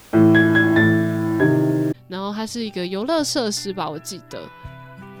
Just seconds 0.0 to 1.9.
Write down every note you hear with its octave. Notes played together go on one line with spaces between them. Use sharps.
A2 E3
G#6
G#6
A2 E3 A6
C3 D#3 G#6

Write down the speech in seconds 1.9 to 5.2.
然后它是一个游乐设施吧，我记得。